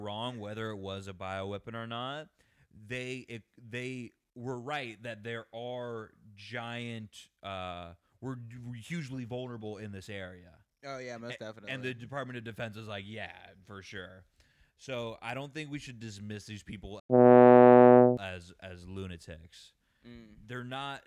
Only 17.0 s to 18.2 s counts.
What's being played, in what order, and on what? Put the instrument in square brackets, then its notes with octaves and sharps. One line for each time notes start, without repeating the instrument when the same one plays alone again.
[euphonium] B2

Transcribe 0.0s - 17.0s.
wrong, whether it was a bioweapon or not, they it, they were right that there are giant uh we're, we're hugely vulnerable in this area. Oh yeah, most definitely. And the Department of Defense is like, yeah, for sure. So I don't think we should dismiss these people